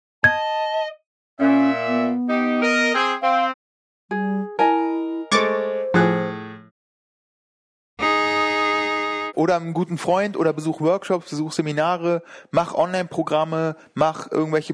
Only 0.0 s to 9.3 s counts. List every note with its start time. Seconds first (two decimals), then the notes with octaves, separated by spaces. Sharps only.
0.24 D#5 A5 G#6
1.40 A#2 C#4 E5
1.88 B3
2.28 D#4 G4
2.61 A#4 D#5
2.94 C4 G#4
3.22 C4 F5
4.11 G3 G#4
4.59 E4 A#4 D#5 G#5 A5
5.32 G#3 A3 C5 C#6 D6 A6
5.94 A2 F3 G#4 F#6
8.00 D#4 G#4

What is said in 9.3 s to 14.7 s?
oder einen guten Freund oder besuch Workshops, besuch Seminare, mach Online-Programme, mach irgendwelche